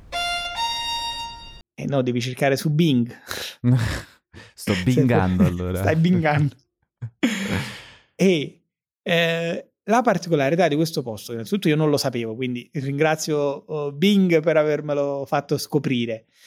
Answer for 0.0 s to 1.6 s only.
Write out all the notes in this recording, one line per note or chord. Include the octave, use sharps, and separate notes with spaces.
F5
A#5